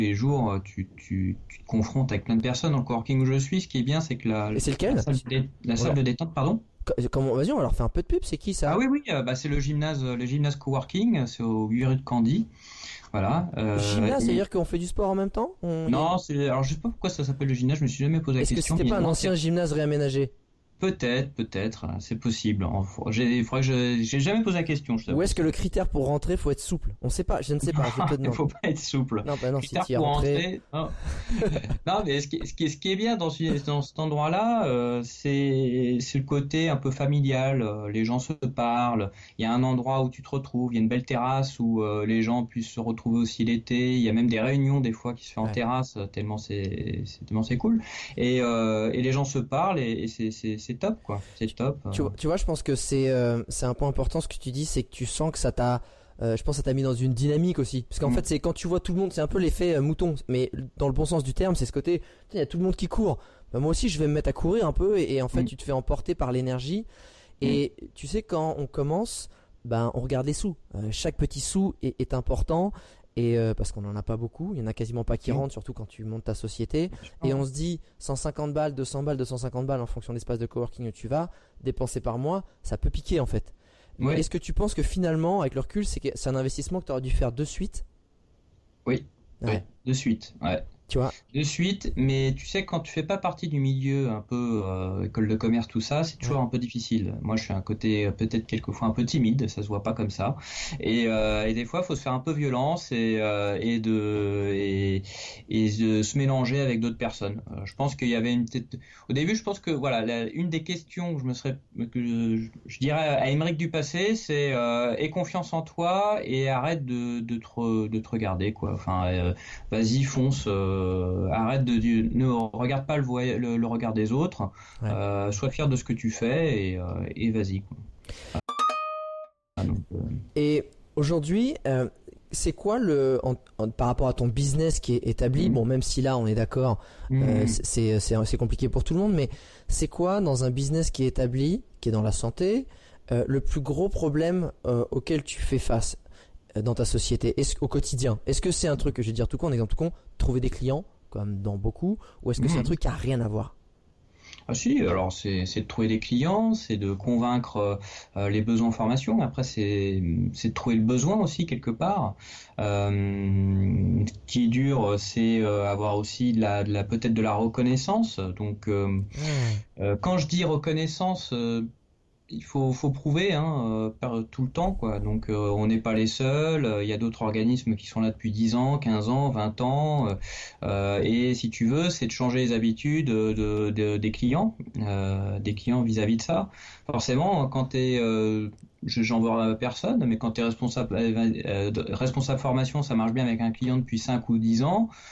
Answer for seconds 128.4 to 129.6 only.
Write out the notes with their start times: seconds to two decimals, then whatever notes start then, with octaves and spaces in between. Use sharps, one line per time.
128.49 D6
128.59 D#6
128.69 D#5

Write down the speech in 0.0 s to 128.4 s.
les jours euh, tu, tu, tu te confrontes avec plein de personnes. Le coworking où je suis, ce qui est bien, c'est que la, Et c'est lequel la salle, de, dé- la salle Voilà. de détente, pardon. Co- Comment, vas-y, on va leur faire un peu de pub, c'est qui ça? Ah oui, oui, euh, bah, c'est le gymnase, le gymnase coworking, c'est au 8 rue de Candy. Voilà. euh, Gymnase, et- c'est-à-dire qu'on fait du sport en même temps? On- Non, c'est, alors je sais pas pourquoi ça s'appelle le gymnase, je me suis jamais posé la Est-ce que question. c'était pas un ancien gymnase réaménagé? Peut-être, peut-être, euh, c'est possible. J'ai, faudrait que je, j'ai jamais posé la question. Je. Ou est-ce que le critère pour rentrer faut être souple? On sait pas, je ne sais pas, je te Il faut pas être souple. Non, bah non, Critère pour rentré. entrer, non. non, mais ce qui, ce qui, ce qui est bien dans, ce- dans cet endroit-là, euh, c'est, le côté un peu familial. euh, Les gens se parlent. Il y a un endroit où tu te retrouves. Il y a une belle terrasse où euh, les gens puissent se retrouver aussi l'été. Il y a même des réunions des fois qui se fait en terrasse tellement c'est, c'est tellement c'est cool. Et, euh, et les gens se parlent et, et c'est, c'est, top quoi. C'est top. Tu vois, tu vois, je pense que c'est euh, c'est un point important ce que tu dis, c'est que tu sens que ça t'a, euh, je pense, que ça t'a mis dans une dynamique aussi. Parce qu'en Mm. fait, c'est quand tu vois tout le monde, c'est un peu l'effet euh, mouton, mais dans le bon sens du terme, c'est ce côté, il y a tout le monde qui court. Bah, moi aussi, je vais me mettre à courir un peu, et, et en fait, Mm. tu te fais emporter par l'énergie. Et tu sais, quand on commence, ben, on regarde les sous. Euh, chaque petit sou est, est important. Et euh, parce qu'on en a pas beaucoup, il y en a quasiment pas qui rentrent, surtout quand tu montes ta société. Et on se dit 150 balles, 200 balles, 250 balles en fonction de l'espace de coworking où tu vas, dépenser par mois, ça peut piquer en fait. Est-ce que tu penses que finalement, avec le recul, c'est un investissement que tu aurais dû faire de suite? Oui. Ouais. Oui, de suite. Ouais. Tu vois de suite, mais tu sais quand tu fais pas partie du milieu un peu euh, école de commerce tout ça, c'est toujours Ouais. un peu difficile. Moi, je suis un côté euh, peut-être quelquefois un peu timide, ça se voit pas comme ça, et, euh, et des fois, faut se faire un peu violence et euh, et de et, et de se mélanger avec d'autres personnes. Euh, je pense qu'il y avait une petite... au début, je pense que voilà, la- une des questions que je me serais que je, je dirais à Émeric du passé, c'est euh, aie confiance en toi et arrête de de te de te regarder quoi. Enfin, euh, vas-y fonce. euh, arrête de ne regarde pas le, le, regard des autres, sois fier de ce que tu fais et, et vas-y.